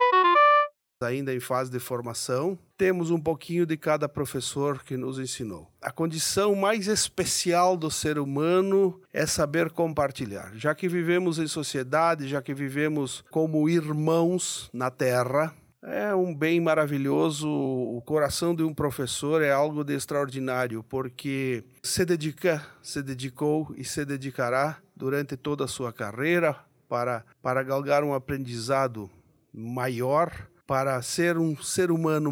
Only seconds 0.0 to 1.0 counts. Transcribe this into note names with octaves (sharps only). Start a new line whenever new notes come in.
B4
F#4
F4
D5